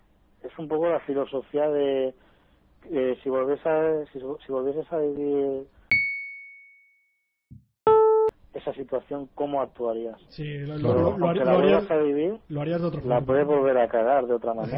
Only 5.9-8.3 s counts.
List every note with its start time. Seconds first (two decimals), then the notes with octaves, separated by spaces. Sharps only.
5.91 C#7
7.87 A4